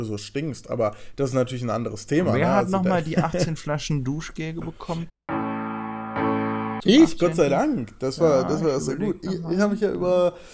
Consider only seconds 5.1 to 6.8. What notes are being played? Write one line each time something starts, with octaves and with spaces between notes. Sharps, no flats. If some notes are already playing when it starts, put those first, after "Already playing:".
A1 A2 A3
A1 A2 A3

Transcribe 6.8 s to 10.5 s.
Ich, Gott sei Dank. Das war, ja, das war sehr gut. Ich, ich habe mich ja über,